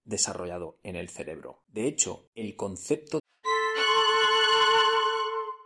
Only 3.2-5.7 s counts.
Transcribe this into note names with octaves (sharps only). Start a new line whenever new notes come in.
A4 C6 B6
C#6 F#6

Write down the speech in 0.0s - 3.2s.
desarrollado en el cerebro. De hecho, el concepto